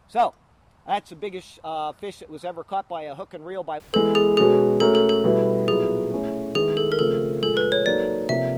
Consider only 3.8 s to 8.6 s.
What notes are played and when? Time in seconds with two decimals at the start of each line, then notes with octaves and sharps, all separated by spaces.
3.93 E3 G#3 B3 A4
4.15 G#4
4.37 B2 G#3 C#4 F#4 G#4 A4
4.80 A3 C#4 F#4 A4 A#4
4.95 A4
5.09 A4
5.24 B2 G3 B3 E4
5.68 A#2 F#3 B3 E4 G#4
6.11 A3 C#4 E4
6.55 D#3 G#3 B3 E4 G#4
6.77 A4
6.92 A#4
6.98 C#3 F3 A3 C4 F4 A4
7.43 A#2 F3 G#3 A4
7.57 B4
7.72 C#5
7.86 F#3 A#3 D#4 F#4 A4 D5
8.29 C3 F3 A#3 E5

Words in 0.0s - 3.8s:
So, that's the biggest uh, fish that was ever caught by a hook and reel by